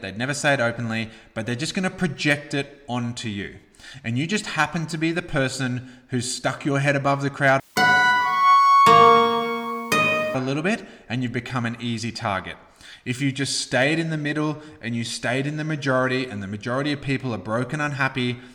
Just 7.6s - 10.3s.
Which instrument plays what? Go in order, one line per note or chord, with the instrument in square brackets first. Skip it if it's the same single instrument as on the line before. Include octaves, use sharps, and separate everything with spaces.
[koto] F#5 [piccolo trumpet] B5
[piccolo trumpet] C#6
[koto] A#3
D#5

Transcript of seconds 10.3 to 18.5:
a little bit and you've become an easy target. If you just stayed in the middle and you stayed in the majority, and the majority of people are broken, unhappy,